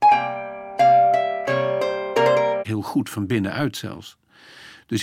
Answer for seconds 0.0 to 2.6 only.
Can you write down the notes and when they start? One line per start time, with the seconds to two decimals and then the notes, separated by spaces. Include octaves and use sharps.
0.02 G#5
0.11 C3 G3 A#3 G5
0.79 C3 G3 A#3 F5
1.14 E5
1.47 C3 G3 A#3 C#5
1.81 C5
2.16 C3 G3 A#3 A#4
2.26 C5
2.37 A#4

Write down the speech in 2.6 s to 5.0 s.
heel goed van binnenuit zelfs. Dus